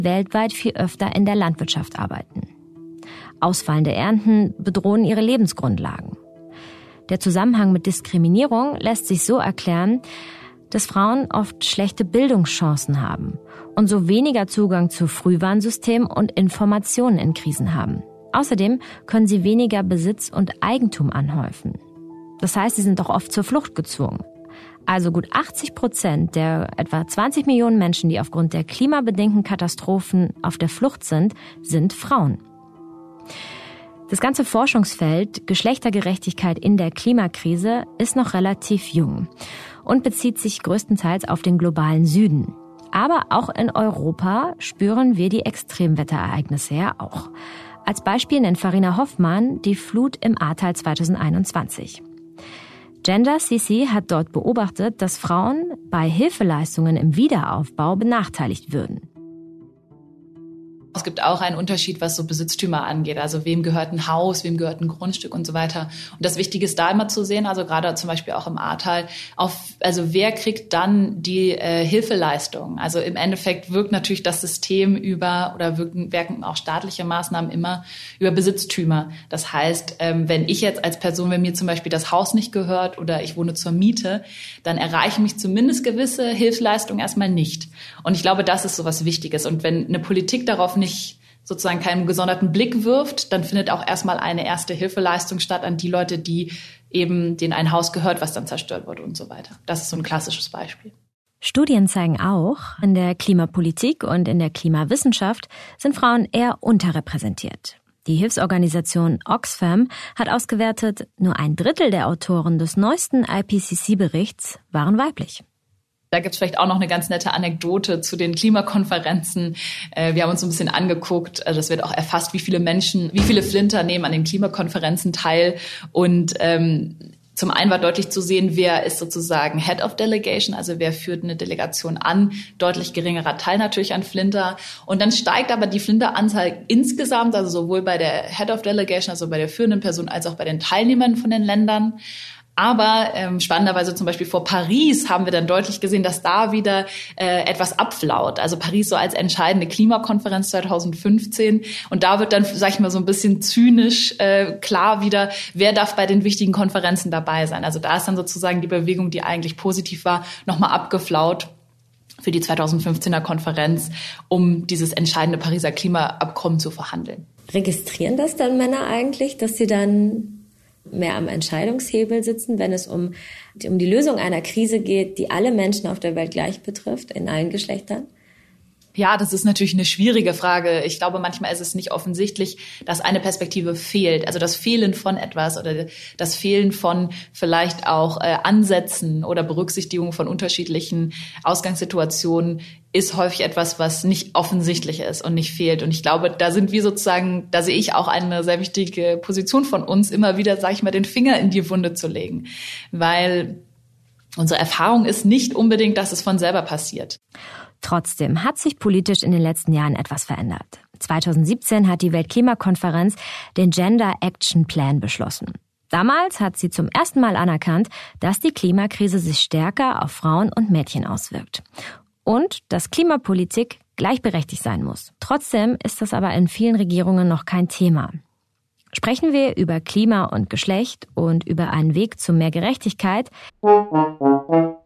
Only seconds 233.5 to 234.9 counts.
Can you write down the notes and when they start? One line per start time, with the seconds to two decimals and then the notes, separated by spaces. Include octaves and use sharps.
233.64 G#3
233.92 D#3
234.21 C#3
234.50 E3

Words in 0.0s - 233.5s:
weltweit viel öfter in der Landwirtschaft arbeiten. Ausfallende Ernten bedrohen ihre Lebensgrundlagen. Der Zusammenhang mit Diskriminierung lässt sich so erklären, dass Frauen oft schlechte Bildungschancen haben und so weniger Zugang zu Frühwarnsystemen und Informationen in Krisen haben. Außerdem können sie weniger Besitz und Eigentum anhäufen. Das heißt, sie sind auch oft zur Flucht gezwungen. Also gut 80 Prozent der etwa 20 Millionen Menschen, die aufgrund der klimabedingten Katastrophen auf der Flucht sind, sind Frauen. Das ganze Forschungsfeld Geschlechtergerechtigkeit in der Klimakrise ist noch relativ jung und bezieht sich größtenteils auf den globalen Süden. Aber auch in Europa spüren wir die Extremwetterereignisse ja auch. Als Beispiel nennt Farina Hoffmann die Flut im Ahrtal 2021. Gender CC hat dort beobachtet, dass Frauen bei Hilfeleistungen im Wiederaufbau benachteiligt würden. Es gibt auch einen Unterschied, was so Besitztümer angeht. Also wem gehört ein Haus, wem gehört ein Grundstück und so weiter. Und das Wichtige ist da immer zu sehen, also gerade zum Beispiel auch im Ahrtal, auf, also wer kriegt dann die äh, Hilfeleistung? Also im Endeffekt wirkt natürlich das System über oder wirken, wirken auch staatliche Maßnahmen immer über Besitztümer. Das heißt, ähm, wenn ich jetzt als Person, wenn mir zum Beispiel das Haus nicht gehört oder ich wohne zur Miete, dann erreichen mich zumindest gewisse Hilfeleistungen erstmal nicht. Und ich glaube, das ist so was Wichtiges. Und wenn eine Politik darauf nicht nicht sozusagen keinen gesonderten Blick wirft, dann findet auch erstmal eine erste Hilfeleistung statt an die Leute, die eben denen ein Haus gehört, was dann zerstört wurde und so weiter. Das ist so ein klassisches Beispiel. Studien zeigen auch, in der Klimapolitik und in der Klimawissenschaft sind Frauen eher unterrepräsentiert. Die Hilfsorganisation Oxfam hat ausgewertet, nur ein Drittel der Autoren des neuesten IPCC-Berichts waren weiblich. Da gibt's vielleicht auch noch eine ganz nette Anekdote zu den Klimakonferenzen. Äh, wir haben uns ein bisschen angeguckt, also das wird auch erfasst, wie viele Menschen, wie viele Flinter nehmen an den Klimakonferenzen teil. Und ähm, zum einen war deutlich zu sehen, wer ist sozusagen Head of Delegation, also wer führt eine Delegation an. Deutlich geringerer Teil natürlich an Flinter. Und dann steigt aber die Flinteranzahl insgesamt, also sowohl bei der Head of Delegation, also bei der führenden Person, als auch bei den Teilnehmern von den Ländern. Aber ähm, spannenderweise zum Beispiel vor Paris haben wir dann deutlich gesehen, dass da wieder äh, etwas abflaut. Also Paris so als entscheidende Klimakonferenz 2015. Und da wird dann, sag ich mal, so ein bisschen zynisch äh, klar wieder, wer darf bei den wichtigen Konferenzen dabei sein. Also da ist dann sozusagen die Bewegung, die eigentlich positiv war, nochmal abgeflaut für die 2015er Konferenz, um dieses entscheidende Pariser Klimaabkommen zu verhandeln. Registrieren das dann Männer eigentlich, dass sie dann mehr am Entscheidungshebel sitzen, wenn es um, um die Lösung einer Krise geht, die alle Menschen auf der Welt gleich betrifft, in allen Geschlechtern? Ja, das ist natürlich eine schwierige Frage. Ich glaube, manchmal ist es nicht offensichtlich, dass eine Perspektive fehlt. Also das Fehlen von etwas oder das Fehlen von vielleicht auch äh, Ansätzen oder Berücksichtigung von unterschiedlichen Ausgangssituationen ist häufig etwas, was nicht offensichtlich ist und nicht fehlt. Und ich glaube, da sind wir sozusagen, da sehe ich auch eine sehr wichtige Position von uns, immer wieder, sage ich mal, den Finger in die Wunde zu legen. Weil unsere Erfahrung ist nicht unbedingt, dass es von selber passiert. Trotzdem hat sich politisch in den letzten Jahren etwas verändert. 2017 hat die Weltklimakonferenz den Gender Action Plan beschlossen. Damals hat sie zum ersten Mal anerkannt, dass die Klimakrise sich stärker auf Frauen und Mädchen auswirkt. Und dass Klimapolitik gleichberechtigt sein muss. Trotzdem ist das aber in vielen Regierungen noch kein Thema. Sprechen wir über Klima und Geschlecht und über einen Weg zu mehr Gerechtigkeit,